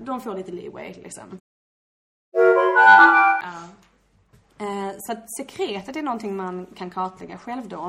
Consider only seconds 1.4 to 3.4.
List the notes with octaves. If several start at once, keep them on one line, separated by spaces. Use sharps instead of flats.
F#4 A#4 C#5 E5
F#4 C#5 B5 C6
G5 A5 B5 F#6
E4 G#5 D6 F6
G5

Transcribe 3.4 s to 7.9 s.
Ja. Eh, så att sekretet är någonting man kan kartlägga själv då.